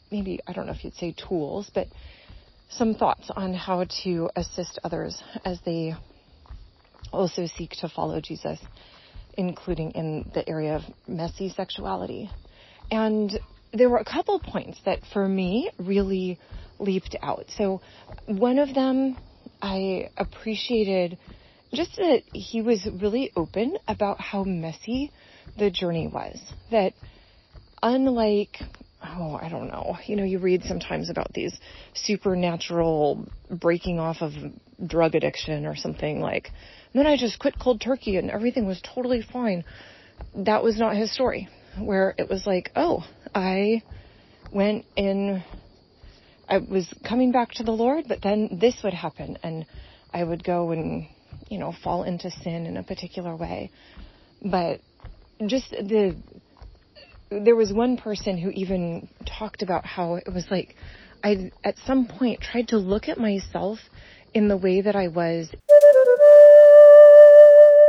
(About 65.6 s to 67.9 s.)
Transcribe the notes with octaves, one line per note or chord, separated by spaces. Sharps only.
D5
D5
C5
B4
D5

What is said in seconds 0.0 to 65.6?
maybe, I don't know if you'd say tools, but some thoughts on how to assist others as they also seek to follow Jesus including in the area of messy sexuality. And there were a couple points that for me really leaped out. So one of them I appreciated just that he was really open about how messy the journey was. That unlike oh, I don't know. You know, you read sometimes about these supernatural breaking off of drug addiction or something like, then I just quit cold turkey and everything was totally fine. That was not his story, where it was like, oh, I went in, I was coming back to the Lord, but then this would happen and I would go and, you know, fall into sin in a particular way. But just the there was one person who even talked about how it was like I at some point tried to look at myself in the way that I was